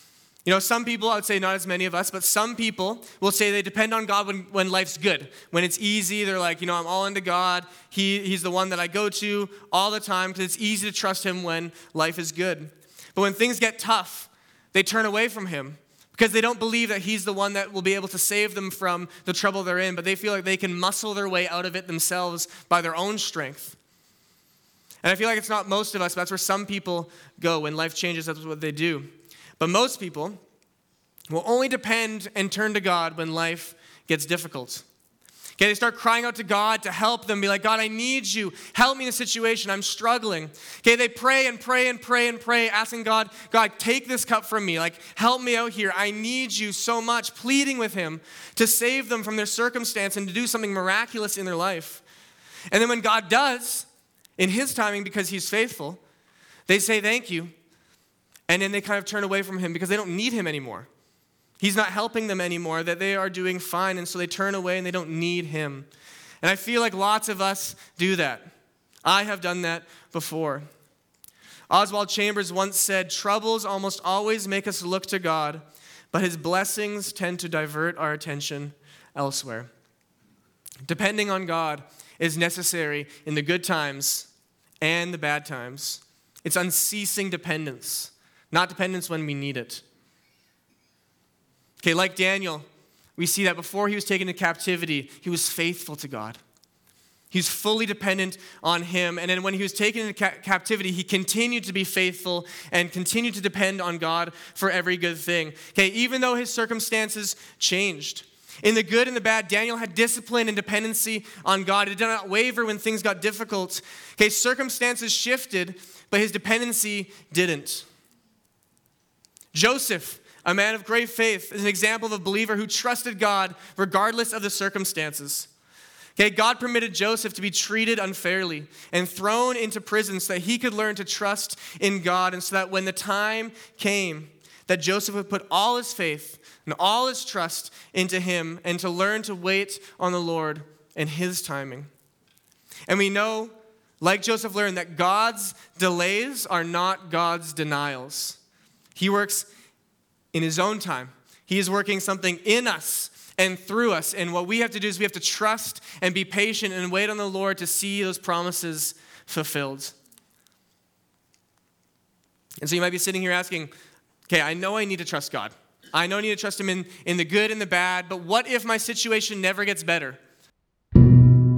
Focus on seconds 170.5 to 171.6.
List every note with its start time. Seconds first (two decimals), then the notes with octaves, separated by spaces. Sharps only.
170.95 B2